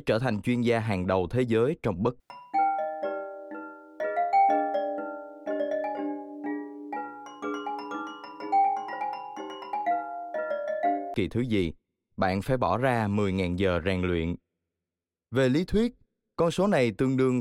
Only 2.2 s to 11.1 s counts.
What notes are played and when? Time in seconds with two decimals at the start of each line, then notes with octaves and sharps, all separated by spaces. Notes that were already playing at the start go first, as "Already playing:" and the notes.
2.30 B5
2.54 D#4 G5
2.58 B4
2.78 D#5
3.02 D#4 G4 B4 D5
3.51 D#4 B4
4.00 F4 G#4 B4 D#5
4.17 F5
4.33 G5
4.49 D4 G#4 B4 D#5
4.74 D5
4.98 D#4 B4
5.46 D4 G4 C5 D#5
5.60 D5
5.71 D#5
5.84 G#5
5.95 D4 G4 C5
6.44 D4 F4 G#4
6.93 F4 B4 G#5
7.26 C6
7.42 D4 G#4 B4 D6
7.54 C6
7.66 G#5
7.79 B5
7.91 B4 D6
7.94 D#4
8.07 C6
8.24 B5
8.40 D#4 G#4 C5 B5
8.52 G5
8.64 G#5
8.77 C6
8.88 F4 C5 B5
9.01 G#5
9.13 B5
9.36 D#4 G4 C5 C6
9.50 C6
9.62 B5
9.73 G#5
9.86 D#4 B4 F5
10.34 F4 B4 D#5
10.50 D5
10.68 D#5
10.83 D4 G4 C5 F5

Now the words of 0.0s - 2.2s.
trở thành chuyên gia hàng đầu thế giới trong bất